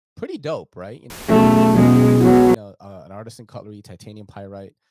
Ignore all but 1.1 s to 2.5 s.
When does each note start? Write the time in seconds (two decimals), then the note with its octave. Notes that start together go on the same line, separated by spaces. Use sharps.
1.29 B2 F#3 A3 C#4 G#4
1.74 B2 F#3 G#3 C#4 G#4
2.20 F#3 G#3 B3 F#4